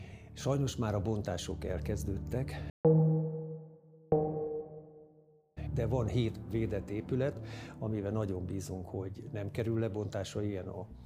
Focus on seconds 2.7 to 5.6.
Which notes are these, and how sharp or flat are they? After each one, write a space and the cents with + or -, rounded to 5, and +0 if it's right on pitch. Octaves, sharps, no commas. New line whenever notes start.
D#3 +30
D#3 -25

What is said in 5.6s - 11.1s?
de van hét védett épület, amivel nagyon bízunk, hogy nem kerül lebontásra, ilyen a